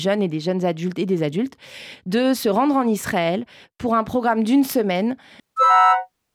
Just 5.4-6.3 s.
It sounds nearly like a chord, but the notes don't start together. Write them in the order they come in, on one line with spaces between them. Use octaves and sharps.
E6 C5 B5 F#5 A#5